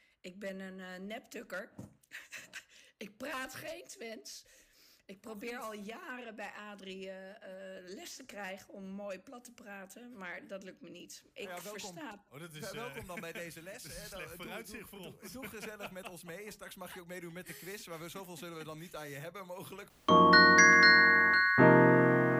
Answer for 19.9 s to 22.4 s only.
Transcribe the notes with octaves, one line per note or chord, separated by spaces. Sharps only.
F#2 F3 A#3 D#4 C#6
F#6 A#6
G#6 C7
C7
F#6 A#6
F#6
C3 F3 A#3 D#4 A#4